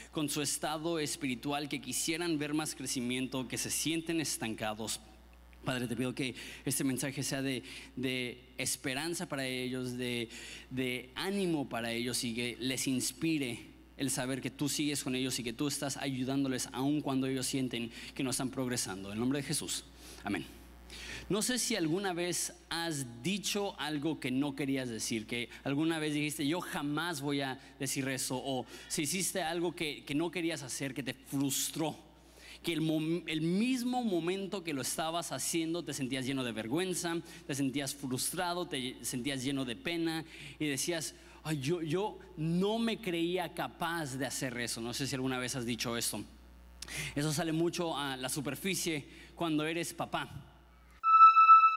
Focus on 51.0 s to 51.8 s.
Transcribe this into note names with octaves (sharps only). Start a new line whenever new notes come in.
E6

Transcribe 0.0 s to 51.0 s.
con su estado espiritual, que quisieran ver más crecimiento, que se sienten estancados. Padre, te pido que este mensaje sea de, esperanza para ellos, de, ánimo para ellos y que les inspire el saber que tú sigues con ellos y que tú estás ayudándoles aun cuando ellos sienten que no están progresando. En nombre de Jesús. Amén. No sé si alguna vez has dicho algo que no querías decir, que alguna vez dijiste, yo jamás voy a decir eso, o si hiciste algo que no querías hacer, que te frustró que el, mismo momento que lo estabas haciendo te sentías lleno de vergüenza, te sentías frustrado, te sentías lleno de pena y decías, yo, yo no me creía capaz de hacer eso. No sé si alguna vez has dicho esto. Eso sale mucho a la superficie cuando eres papá.